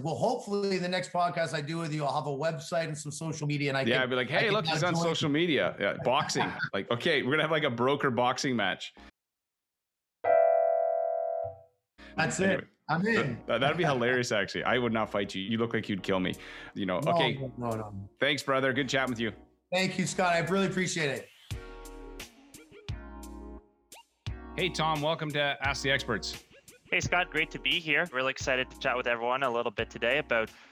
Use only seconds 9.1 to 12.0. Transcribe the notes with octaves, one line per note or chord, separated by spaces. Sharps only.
B4 D5 E5 F5 G5